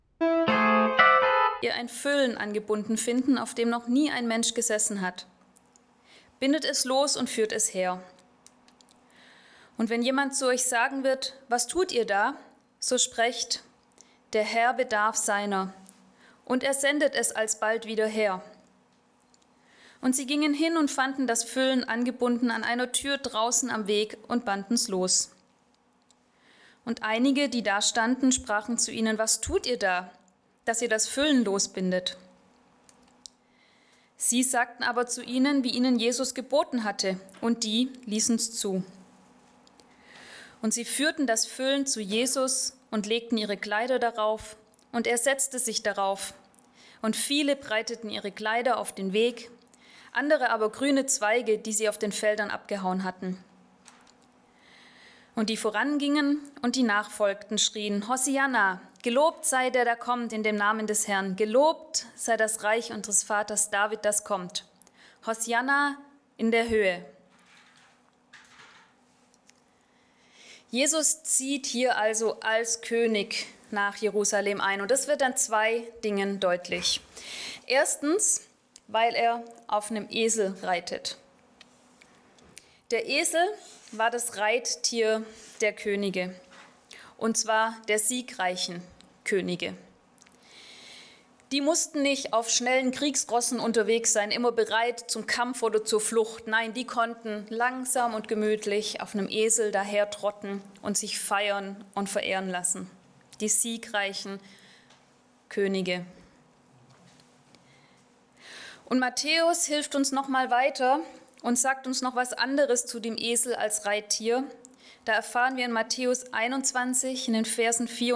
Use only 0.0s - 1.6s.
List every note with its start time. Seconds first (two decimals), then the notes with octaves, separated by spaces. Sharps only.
0.21 E4
0.48 A3 F#4 G#4 C5
0.99 D5 E5 F#5
1.22 G#4 A4 B4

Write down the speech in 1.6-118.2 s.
ihr ein Füllen angebunden finden, auf dem noch nie ein Mensch gesessen hat. Bindet es los und führt es her. Und wenn jemand zu euch sagen wird, was tut ihr da? So sprecht, der Herr bedarf seiner und er sendet es alsbald wieder her. Und sie gingen hin und fanden das Füllen angebunden an einer Tür draußen am Weg und banden's los. Und einige, die da standen, sprachen zu ihnen, was tut ihr da, dass ihr das Füllen losbindet? Sie sagten aber zu ihnen, wie ihnen Jesus geboten hatte, und die ließen's zu. Und sie führten das Füllen zu Jesus und legten ihre Kleider darauf, und er setzte sich darauf. Und viele breiteten ihre Kleider auf den Weg, andere aber grüne Zweige, die sie auf den Feldern abgehauen hatten. Und die vorangingen und die nachfolgten, schrien, Hosianna, gelobt sei der, der kommt in dem Namen des Herrn, gelobt sei das Reich unseres Vaters David, das kommt. Hosianna in der Höhe. Jesus zieht hier also als König nach Jerusalem ein. Und das wird an zwei Dingen deutlich. Erstens, weil er auf einem Esel reitet. Der Esel war das Reittier der Könige, und zwar der siegreichen Könige. Die mussten nicht auf schnellen Kriegsrossen unterwegs sein, immer bereit zum Kampf oder zur Flucht. Nein, die konnten langsam und gemütlich auf einem Esel dahertrotten und sich feiern und verehren lassen die siegreichen Könige. Und Matthäus hilft uns noch mal weiter und sagt uns noch was anderes zu dem Esel als Reittier. Da erfahren wir in Matthäus 21 in den Versen 4